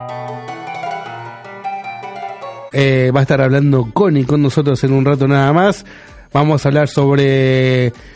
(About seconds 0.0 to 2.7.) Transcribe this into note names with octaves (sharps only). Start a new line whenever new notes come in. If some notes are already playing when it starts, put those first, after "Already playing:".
Already playing: B2 G5
A3
A3
E3 F#5
E3 G5
F#5
F5
G3 F#5
A#2
G3
G3
G3 G5
A#2 G5
G3 F#5
F5
G3
E5
A#2 C#5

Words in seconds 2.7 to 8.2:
Eh, va a estar hablando Connie con nosotros en un rato nada más. Vamos a hablar sobre